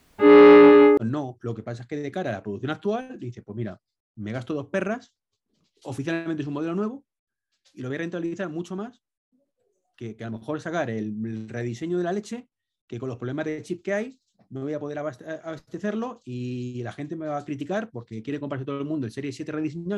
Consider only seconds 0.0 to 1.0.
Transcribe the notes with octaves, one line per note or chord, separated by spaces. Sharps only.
D4 G#4